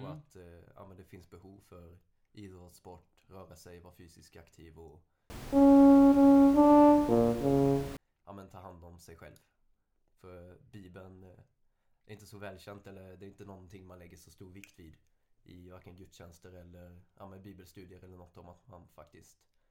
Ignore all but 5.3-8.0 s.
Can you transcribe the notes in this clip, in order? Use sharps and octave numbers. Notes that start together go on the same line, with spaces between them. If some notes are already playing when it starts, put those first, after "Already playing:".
C#4
C#4
D4
A#2
C#3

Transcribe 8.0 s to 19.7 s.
ja, men ta hand om sig själv. För Bibeln eh, är inte så välkänt eller det är inte någonting man lägger så stor vikt vid i varken gudstjänster eller ja, men bibelstudier eller något om att man faktiskt